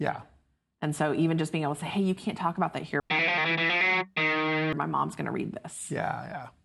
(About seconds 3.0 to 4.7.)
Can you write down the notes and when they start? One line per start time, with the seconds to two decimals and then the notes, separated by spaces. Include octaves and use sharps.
3.11 D#3
3.19 E3
3.28 F3
3.38 D#3
3.46 E3
3.58 E3
3.69 F3
3.81 F#3
4.17 D#3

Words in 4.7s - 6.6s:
My mom's going to read this Yeah. Yeah.